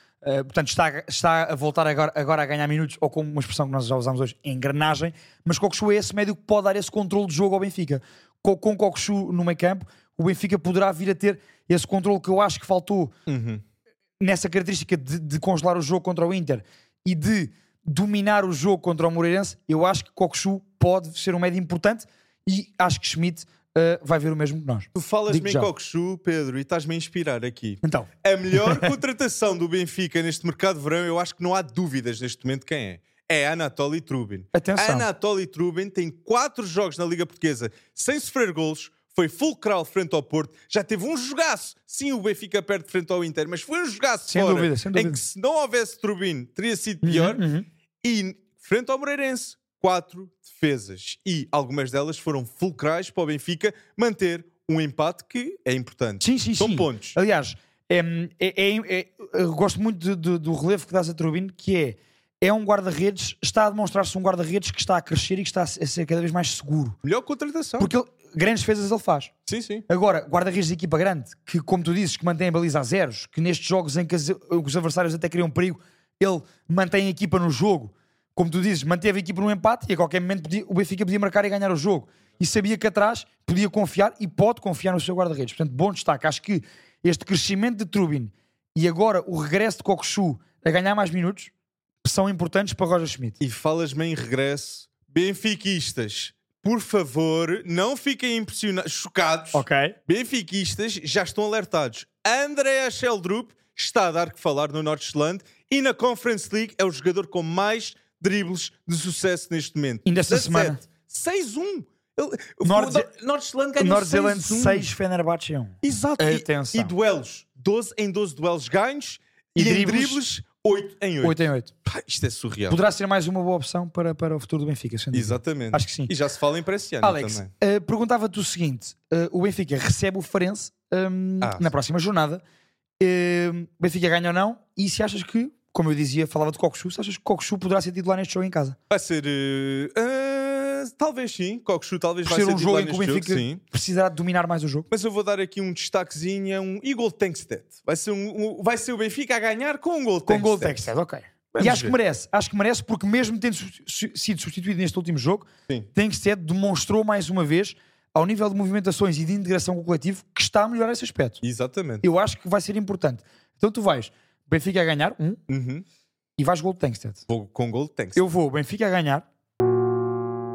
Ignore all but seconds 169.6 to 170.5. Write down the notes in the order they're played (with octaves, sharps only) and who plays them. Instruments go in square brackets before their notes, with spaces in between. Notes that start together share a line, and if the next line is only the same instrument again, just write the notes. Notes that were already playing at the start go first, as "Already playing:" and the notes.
Already playing: [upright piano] A#2 [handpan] F#4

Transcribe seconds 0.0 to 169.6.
Uh, portanto, está, está a voltar agora, agora a ganhar minutos, ou como uma expressão que nós já usamos hoje, engrenagem. Mas Coxu é esse médio que pode dar esse controle de jogo ao Benfica. Com, com Coxu no meio campo, o Benfica poderá vir a ter esse controle que eu acho que faltou uhum. nessa característica de, de, congelar o jogo contra o Inter e de dominar o jogo contra o Moreirense. Eu acho que Coxu pode ser um médio importante e acho que Schmidt Uh, vai ver o mesmo que nós. Tu falas-me em Coxu, Pedro, e estás-me a inspirar aqui. Então. A melhor contratação do Benfica neste mercado de verão, eu acho que não há dúvidas neste momento quem é. É Anatoly Trubin. Atenção. Anatoly Trubin tem quatro jogos na Liga Portuguesa sem sofrer golos, foi fulcral frente ao Porto. Já teve um jogaço. Sim, o Benfica perde frente ao Inter, mas foi um jogaço Sem fora, dúvida, sem em dúvida. que se não houvesse Trubin, teria sido pior. uhum. E frente ao Moreirense, quatro defesas. E algumas delas foram fulcrais para o Benfica manter um empate que é importante. Sim, sim, São sim. pontos. Aliás, é, é- é- é- gosto muito de- de- do relevo que dás a Turbine, que é é um guarda-redes, está a demonstrar-se um guarda-redes que está a crescer e que está a ser cada vez mais seguro. Melhor contratação. Porque ele- grandes defesas ele faz. Sim, sim. Agora, guarda-redes de equipa grande, que como tu dizes, que mantém a baliza a zeros, que nestes jogos em que os adversários até criam perigo, ele mantém a equipa no jogo. Como tu dizes, manteve a equipa no empate e a qualquer momento podia- o Benfica podia marcar e ganhar o jogo. E sabia que atrás podia confiar e pode confiar no seu guarda-redes. Portanto, bom destaque. Acho que este crescimento de Trubin e agora o regresso de Kokushu a ganhar mais minutos são importantes para Roger Schmidt. E falas-me em regresso. Benfiquistas, por favor, não fiquem impressionados, chocados. Ok. Benfiquistas já estão alertados. André Sheldrup está a dar que falar no Nordsland e na Conference League é o jogador com mais dribles de sucesso neste momento. Ainda esta 17. semana. 6-1. Ele- Norte- o Nordsland ganhou Nord Zealand 6-1. 6, Fenerbahçe 1. Exato. E- Atenção. E, duelos. 12 em 12 duelos ganhos e, E em dribles, dribles 8 em 8. 8 em 8. Pá, isto é surreal. Poderá ser mais uma boa opção para, para o futuro do Benfica. Exatamente. Acho que sim. E já se fala em para esse ano Alex, também. eh, perguntava-te o seguinte: eh, o Benfica recebe o Farense hum, Ah, na próxima jornada. O Benfica ganha ou não? E se achas que, como eu dizia, falava de Kokushu, se achas que Kokushu poderá ser titular neste jogo em casa? Vai ser. eh, ah, talvez sim. Kokushu talvez Por vai ser ser um jogo em que o Benfica jogo, precisará dominar mais o jogo. Mas eu vou dar aqui um destaquezinho um Eagle Tankstead. Vai ser, um, um- vai ser o Benfica a ganhar com um gol Com gol de Tankstead. Ok. Vamos e acho ver. que merece, acho que merece, porque mesmo tendo sido substituído neste último jogo, Sim. Tankstead demonstrou mais uma vez, ao nível de movimentações e de integração com o coletivo, que está a melhorar esse aspecto. Exatamente. Eu acho que vai ser importante. Então tu vais, Benfica a ganhar, um, Uhum. e vais gol de Tankstead. Vou com gol Tankstead. Eu vou Benfica a ganhar,